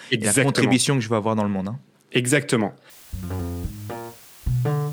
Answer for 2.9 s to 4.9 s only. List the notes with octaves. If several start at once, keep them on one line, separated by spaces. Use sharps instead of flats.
F#2
F2
F#2
F2
G#2
A#2
B2
D3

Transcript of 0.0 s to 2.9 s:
la contribution que je veux avoir dans le monde. Hein. Exactement.